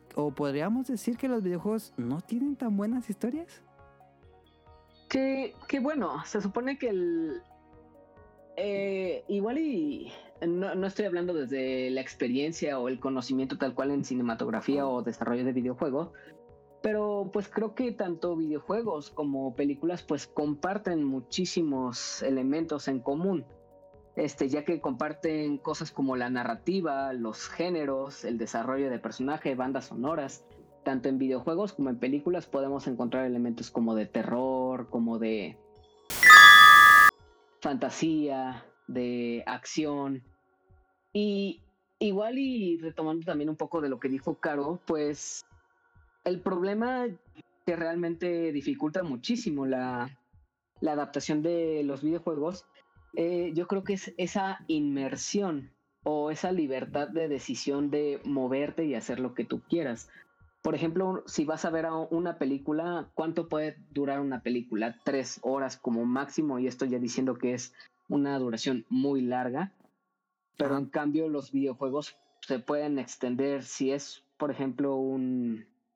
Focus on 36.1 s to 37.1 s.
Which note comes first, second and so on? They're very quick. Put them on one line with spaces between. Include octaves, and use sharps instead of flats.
B6 A6 D#6 G#6 D6